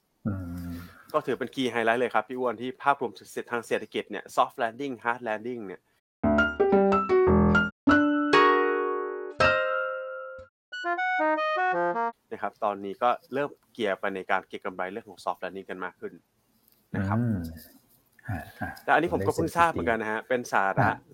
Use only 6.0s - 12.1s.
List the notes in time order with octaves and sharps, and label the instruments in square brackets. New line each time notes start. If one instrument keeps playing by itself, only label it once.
[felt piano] D2
F6
G4
G3
E6
F#4
E1
F6
D4 E6 F#6
[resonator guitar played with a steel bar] F#4 G#4 A#4
[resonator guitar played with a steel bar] C5 D#5 [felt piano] E6 F6
[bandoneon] F#6
F4
F#5
D#4
D#5
F#4
F3
A#3